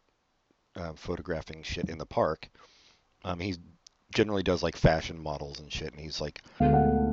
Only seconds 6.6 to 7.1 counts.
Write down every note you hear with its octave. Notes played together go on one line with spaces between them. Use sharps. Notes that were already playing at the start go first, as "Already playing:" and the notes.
Already playing: D2 D3 G#3 B3 F5
F#5